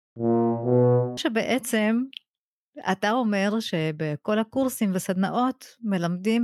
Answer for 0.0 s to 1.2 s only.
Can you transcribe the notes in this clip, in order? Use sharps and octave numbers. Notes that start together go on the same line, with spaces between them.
A#2
B2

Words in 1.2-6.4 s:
שבעצם אתה אומר שבכל הקורסים וסדנאות מלמדים